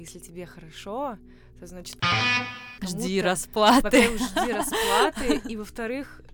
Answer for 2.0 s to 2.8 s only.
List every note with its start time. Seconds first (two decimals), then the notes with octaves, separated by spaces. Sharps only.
2.04 F3
2.12 A2
2.20 B3